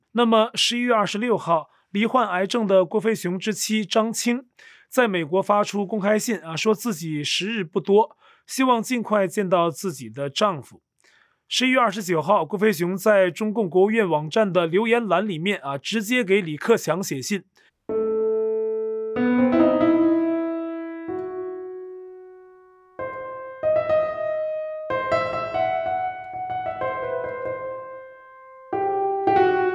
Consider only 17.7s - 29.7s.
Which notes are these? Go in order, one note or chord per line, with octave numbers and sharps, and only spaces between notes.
A3
B3
C4
E4
D#4
E4
F#4
C5
D#5
E5
D#5
C5
E5
E5
F#5
F#5
F#5
F#5
E5
C5
B4
C5
C5
G4
G4
F#4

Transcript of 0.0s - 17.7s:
那么十一月二十六号，罹患癌症的郭飞雄之妻张青。在美国发出公开信啊，说自己时日不多，希望尽快见到自己的丈夫。十一月二十九号，郭飞雄在中共国务院网站的留言栏里面啊，直接给李克强写信，